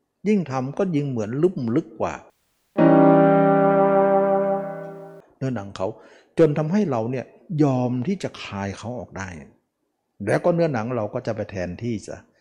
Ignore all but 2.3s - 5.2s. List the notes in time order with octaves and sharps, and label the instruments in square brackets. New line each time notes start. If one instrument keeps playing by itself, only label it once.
[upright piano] E3 C#4 D#4 [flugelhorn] G3